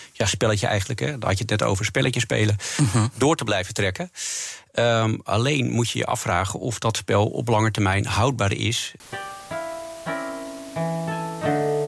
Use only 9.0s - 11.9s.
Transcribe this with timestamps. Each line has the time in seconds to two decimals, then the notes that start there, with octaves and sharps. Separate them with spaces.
9.12 G4 D5 G5
9.51 E4 F5
10.06 C4 C#4 E4 A#4 D5
10.76 E3
11.07 A4 G#5
11.41 D3 A3 D#4